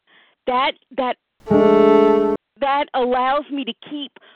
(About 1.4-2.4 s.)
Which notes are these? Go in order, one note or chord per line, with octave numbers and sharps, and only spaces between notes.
G#3 A3 D4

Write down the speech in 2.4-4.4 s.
that allows me to keep